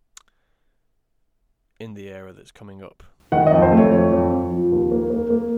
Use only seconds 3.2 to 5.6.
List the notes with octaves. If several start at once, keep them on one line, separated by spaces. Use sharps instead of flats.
D#3 F#5
D#5
F2
C5
A3
C#5
F2 C#5
F2
F2
F3
D#2
A#3
A#3
A#3